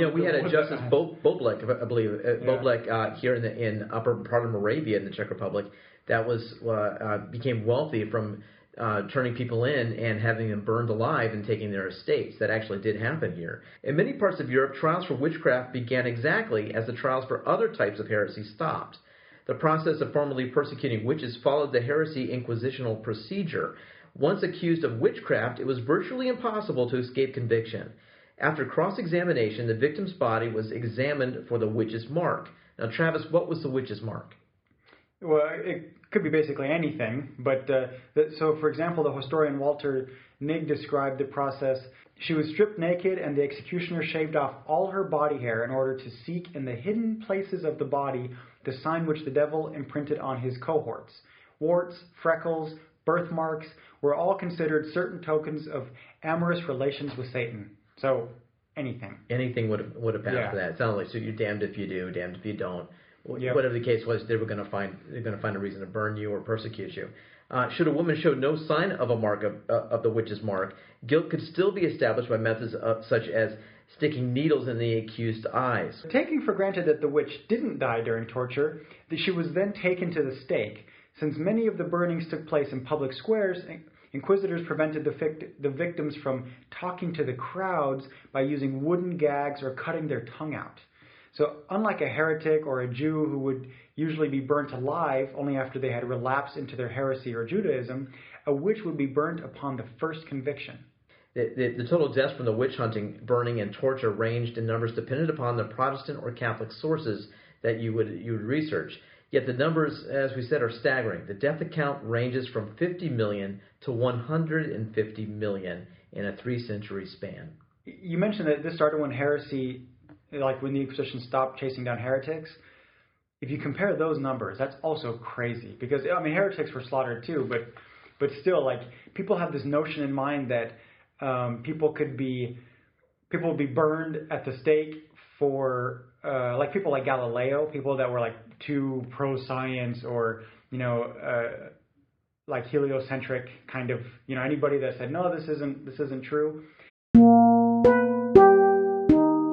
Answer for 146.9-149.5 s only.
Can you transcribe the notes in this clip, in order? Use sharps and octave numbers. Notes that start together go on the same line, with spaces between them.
A#3
B4
G4
D#4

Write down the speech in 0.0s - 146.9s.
Yeah, we had a Justice Bo- Boblig, I believe, uh, Yeah. Boblig uh, here in the in upper part of Moravia in the Czech Republic, that was uh, uh, became wealthy from uh, turning people in and having them burned alive and taking their estates. That actually did happen here. In many parts of Europe, trials for witchcraft began exactly as the trials for other types of heresy stopped. The process of formally persecuting witches followed the heresy inquisitional procedure. Once accused of witchcraft, it was virtually impossible to escape conviction. After cross examination, the victim's body was examined for the witch's mark. Now, Travis, what was the witch's mark? Well, it could be basically anything, but uh, that, so for example, the historian Walter Nigg described the process. She was stripped naked, and the executioner shaved off all her body hair in order to seek in the hidden places of the body the sign which the devil imprinted on his cohorts. Warts, freckles, birthmarks were all considered certain tokens of amorous relations with Satan. So, anything. Anything would have would have passed Yeah. for that. It sounded like so you're damned if you do, damned if you don't. Whatever the case was, they were going to find they're going to find a reason to burn you or persecute you. Uh, should a woman show no sign of a mark of, uh, of the witch's mark, guilt could still be established by methods of, such as sticking needles in the accused's eyes. Taking for granted that the witch didn't die during torture, that she was then taken to the stake. Since many of the burnings took place in public squares, inquisitors prevented the, the victims from talking to the crowds by using wooden gags or cutting their tongue out. So, unlike a heretic or a Jew who would usually be burnt alive only after they had relapsed into their heresy or Judaism, a witch would be burnt upon the first conviction. The, the, the total deaths from the witch hunting, burning, and torture ranged in numbers dependent upon the Protestant or Catholic sources that you would you would research. Yet the numbers, as we said, are staggering. The death account ranges from 50 million to 150 million in a three-century span. You mentioned that this started when heresy, like when the Inquisition stopped chasing down heretics. If you compare those numbers, that's also crazy because I mean heretics were slaughtered too, but but still, like people have this notion in mind that um, people could be people would be burned at the stake for uh, like people like Galileo, people that were like too pro science or you know uh, like heliocentric kind of you know anybody that said no this isn't this isn't true.